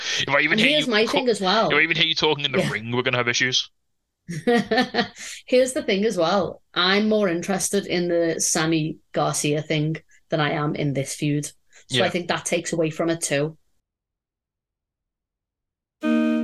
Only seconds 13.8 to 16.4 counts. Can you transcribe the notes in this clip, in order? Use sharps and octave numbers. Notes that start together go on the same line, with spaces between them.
A#3 D#4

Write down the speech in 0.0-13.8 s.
If I even And hear here's you my co- thing as well. if I even hear you talking in the Yeah. ring, we're going to have issues. Here's the thing as well. I'm more interested in the Sammy Garcia thing than I am in this feud. So Yeah. I think that takes away from it too.